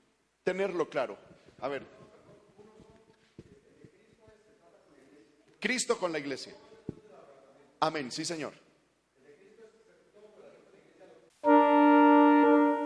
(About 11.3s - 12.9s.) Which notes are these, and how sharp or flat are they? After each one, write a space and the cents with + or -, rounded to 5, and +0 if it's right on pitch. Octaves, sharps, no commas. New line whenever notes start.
D4 +0 A#4 +0